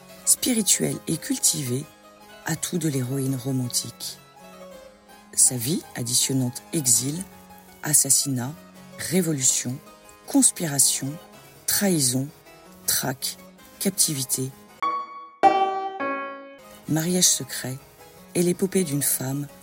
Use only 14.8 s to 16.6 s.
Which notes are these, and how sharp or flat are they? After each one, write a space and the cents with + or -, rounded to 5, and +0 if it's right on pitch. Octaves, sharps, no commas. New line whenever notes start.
C#6 +15
G4 -30
C#4 -10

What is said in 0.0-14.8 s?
spirituelle et cultivée, a tout de l'héroïne romantique. Sa vie, additionnant exil, assassinat, révolution, conspiration, trahison, traque, captivité,